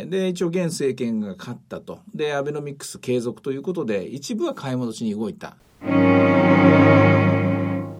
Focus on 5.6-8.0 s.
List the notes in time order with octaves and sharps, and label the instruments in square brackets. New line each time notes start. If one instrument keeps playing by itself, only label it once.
[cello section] G#2 D#3 F3 F#3 C4 C#4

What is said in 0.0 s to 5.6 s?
で、一応、現政権が勝ったと。で、アベノミクス継続ということで、一部は買い戻しに動いた。